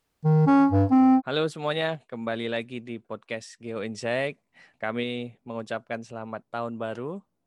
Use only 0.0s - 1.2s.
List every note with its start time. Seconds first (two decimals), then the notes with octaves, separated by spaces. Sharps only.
0.25 D#3
0.47 C#4
0.72 G2
0.91 C4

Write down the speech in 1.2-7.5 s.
Halo semuanya, kembali lagi di podcast Geo Insight. Kami mengucapkan selamat tahun baru